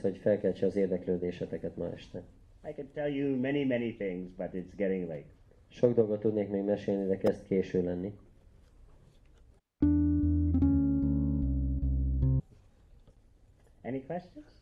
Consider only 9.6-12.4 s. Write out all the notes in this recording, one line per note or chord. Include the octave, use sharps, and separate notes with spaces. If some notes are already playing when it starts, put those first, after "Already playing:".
E2 D4
E2
C4
D2 C#4
D2
C2
C2
C3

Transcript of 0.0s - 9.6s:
hogy felkeltse az érdeklődéseteket ma este. I could tell you many, many things, but it's getting late. Sok dolgot tudnék még mesélni, de kezd késő lenni.